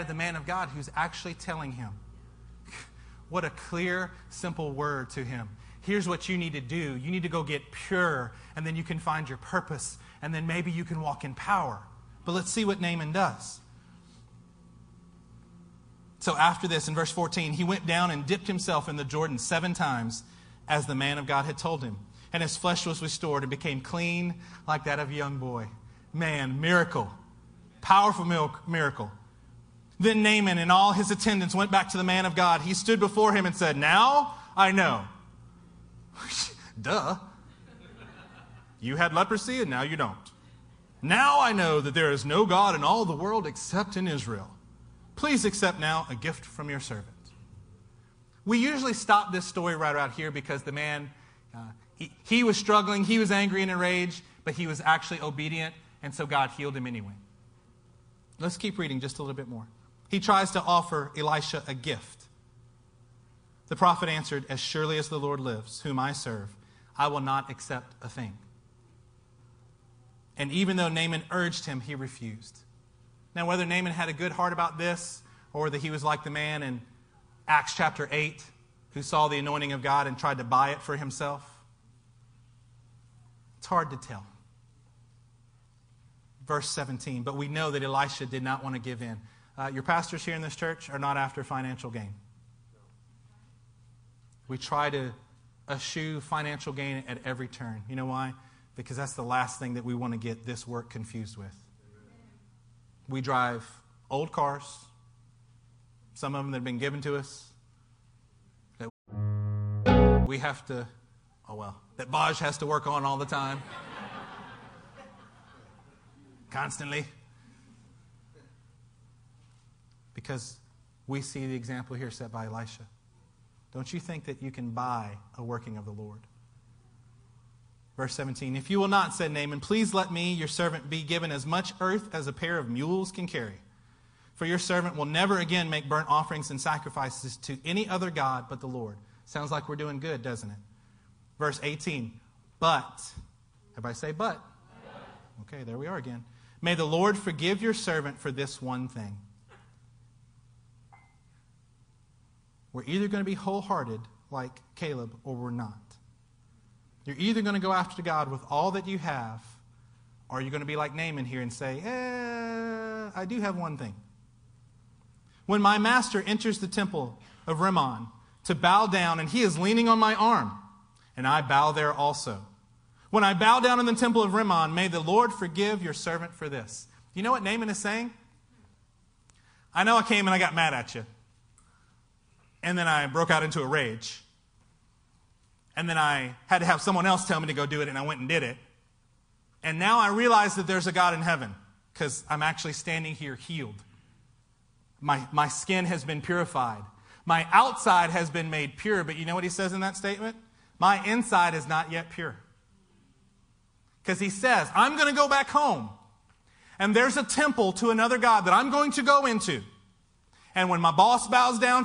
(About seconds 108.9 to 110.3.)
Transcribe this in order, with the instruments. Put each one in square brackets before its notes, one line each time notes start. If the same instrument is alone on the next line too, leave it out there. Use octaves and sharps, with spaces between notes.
[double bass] G#2
[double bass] B1 [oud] B3 C#4 G#4